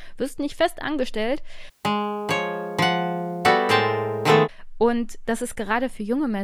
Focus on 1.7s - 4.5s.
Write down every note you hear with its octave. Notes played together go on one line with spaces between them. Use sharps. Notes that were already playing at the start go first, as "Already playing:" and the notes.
G#3
F3 C#5
F3 F#5
G3 B3 F#4 A4 E5
A2 G#3 A#4 C5 G5 A5
D#3 F3 G#3 A3 B3 A4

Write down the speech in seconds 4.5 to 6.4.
Und das ist gerade für junge